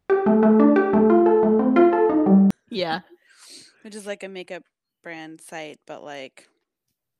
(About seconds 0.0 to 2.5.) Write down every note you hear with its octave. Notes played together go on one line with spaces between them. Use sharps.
G4
A3
A3
D4
G4
A3
F4
A4
A3
C4
F4
A4
D#4
G3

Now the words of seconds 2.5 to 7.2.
yeah. which is like a makeup brand site, but like,